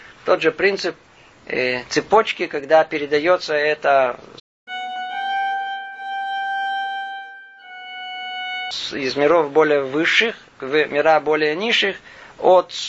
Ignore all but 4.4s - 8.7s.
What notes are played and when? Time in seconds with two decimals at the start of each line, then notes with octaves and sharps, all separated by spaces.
4.68 F#5
5.10 G5
5.95 G5
7.61 F#5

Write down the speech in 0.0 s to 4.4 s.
тот же принцип э, цепочки, когда передается это